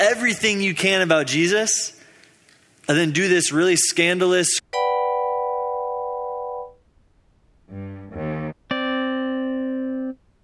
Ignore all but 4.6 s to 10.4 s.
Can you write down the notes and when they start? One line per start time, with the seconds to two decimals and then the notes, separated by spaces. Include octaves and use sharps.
4.73 B4 D5 F#5 G5 B5
7.71 G2
8.13 D#2
8.71 C4 D5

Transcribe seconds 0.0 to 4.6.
everything you can about Jesus, and then do this really scandalous,